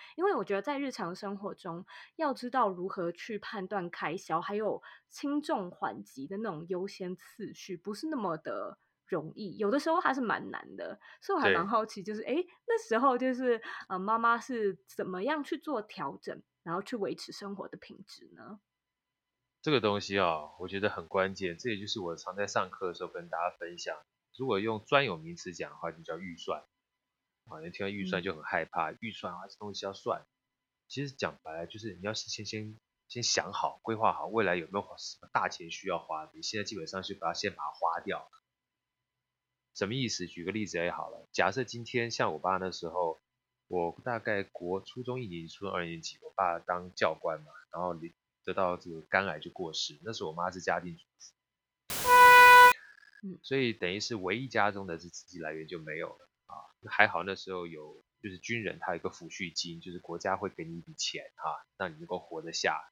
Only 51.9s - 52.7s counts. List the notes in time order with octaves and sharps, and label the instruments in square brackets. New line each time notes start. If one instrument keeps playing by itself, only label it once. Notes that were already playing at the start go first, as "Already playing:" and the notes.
[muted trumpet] B4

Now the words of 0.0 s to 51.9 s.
因为我觉得在日常生活中，要知道如何去判断开销，还有轻重缓急的那种优先次序，不是那么的容易，有的时候还是蛮难的。所以我还蛮好奇，就是哎，那时候就是呃，妈妈是怎么样去做调整，然后去维持生活的品质呢？这个东西啊、哦，我觉得很关键。这也就是我常在上课的时候跟大家分享。如果用专有名词讲的话，就叫预算。好像听到预算就很害怕，嗯、预算啊，这东西要算。其实讲白了，就是你要先先先想好，规划好未来有没有什么大钱需要花，你现在基本上就把它先把它花掉。什么意思？举个例子也好了。假设今天像我爸那时候，我大概国初中一年级、初中二年级，我爸当教官嘛，然后你。得到这个肝癌就过世，那时候我妈是家庭主妇，